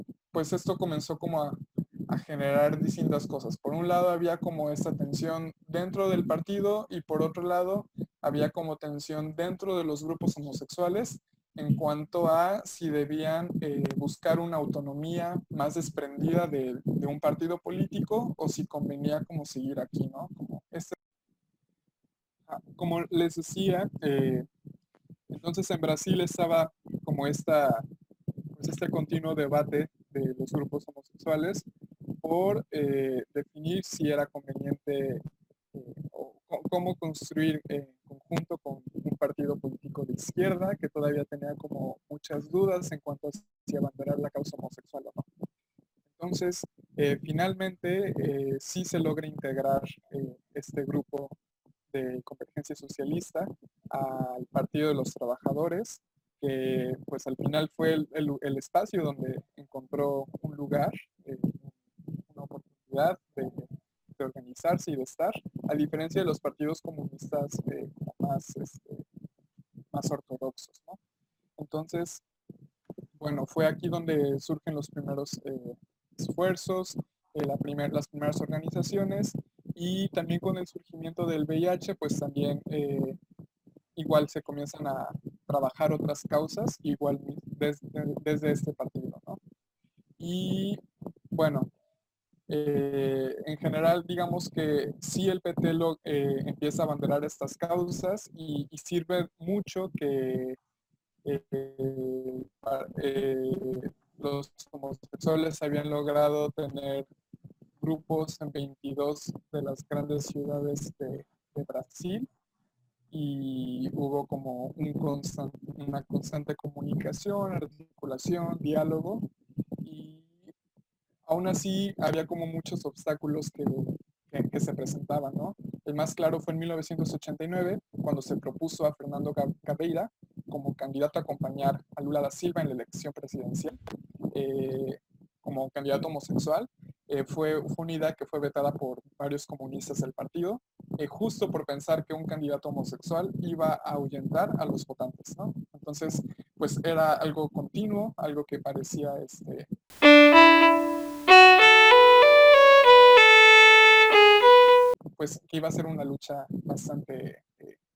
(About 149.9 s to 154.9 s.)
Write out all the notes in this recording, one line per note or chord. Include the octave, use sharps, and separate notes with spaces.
D4
E4
F#4
A4
B4
D5
C#5
B4
A4
G#4
B4